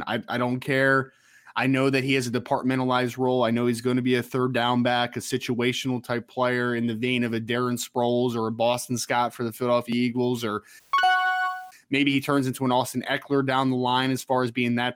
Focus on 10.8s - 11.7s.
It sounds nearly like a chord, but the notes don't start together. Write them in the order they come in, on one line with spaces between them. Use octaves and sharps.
C#6 F#6 F#5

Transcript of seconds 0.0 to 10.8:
I, I don't care. I know that he has a departmentalized role. I know he's going to be a third down back, a situational type player in the vein of a Darren Sproles or a Boston Scott for the Philadelphia Eagles, or